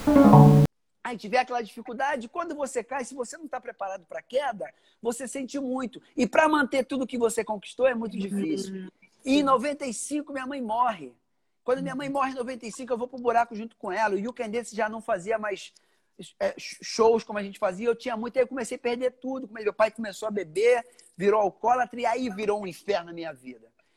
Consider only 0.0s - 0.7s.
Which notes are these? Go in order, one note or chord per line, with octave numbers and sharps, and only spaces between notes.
D4
C#4
G#3
D3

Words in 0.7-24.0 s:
aí tiver aquela dificuldade, quando você cai, se você não está preparado para a queda, você sente muito. E para manter tudo que você conquistou é muito difícil. Uhum. E em 95, minha mãe morre. Quando minha mãe morre em 95, eu vou pro buraco junto com ela. O You Can Dance já não fazia mais é, shows como a gente fazia. Eu tinha muito, aí eu comecei a perder tudo. Meu pai começou a beber, virou alcoólatra, e aí virou um inferno na minha vida.